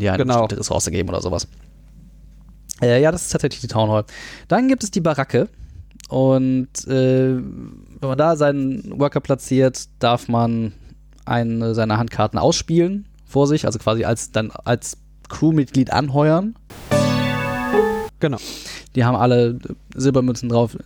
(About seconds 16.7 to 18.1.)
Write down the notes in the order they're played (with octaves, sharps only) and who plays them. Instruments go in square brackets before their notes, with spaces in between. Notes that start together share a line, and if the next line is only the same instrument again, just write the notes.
[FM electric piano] A2 D3 G#3 [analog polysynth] B3 C#5 A5 [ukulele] D5
[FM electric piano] G#3 A6 [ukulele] G#4 A4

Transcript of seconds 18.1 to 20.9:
Genau. Die haben alle Silbermünzen drauf,